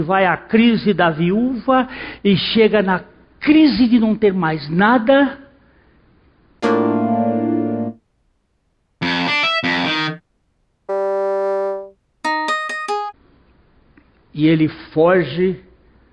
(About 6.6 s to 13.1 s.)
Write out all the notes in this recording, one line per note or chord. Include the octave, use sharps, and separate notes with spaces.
A2 A#3 D4 F4
F2
D4
E5
F2
D#3
G3
D#4
D#5
D#5
G#4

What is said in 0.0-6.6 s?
vai a crise da viúva, e chega na crise de não ter mais nada,